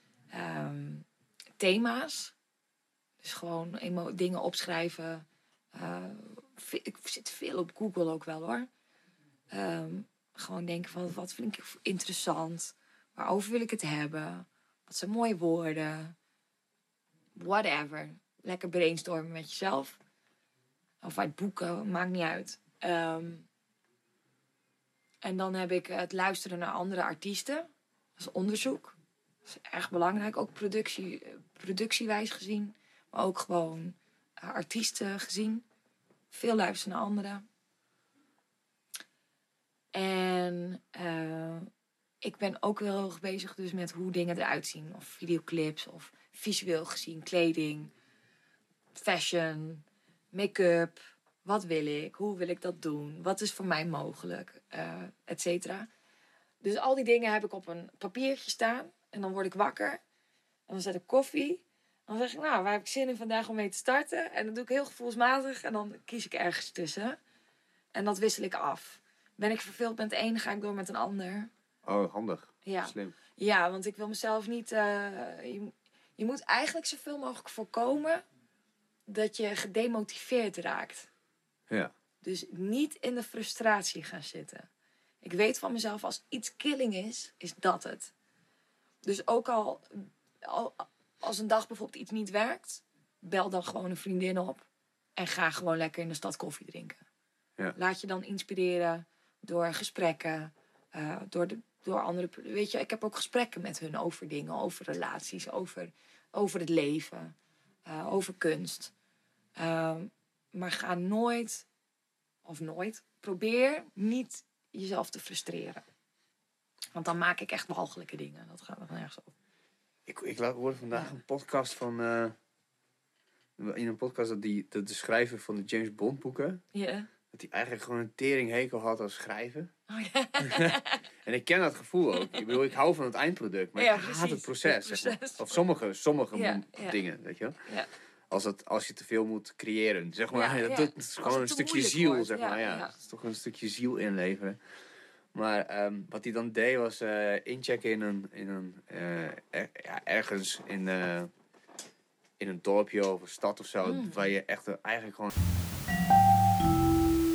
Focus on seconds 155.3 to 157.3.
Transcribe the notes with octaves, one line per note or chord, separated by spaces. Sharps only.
F2 A2
F#2 C#3
F2 F#3 F5
G#2 G5
F1 C2 E4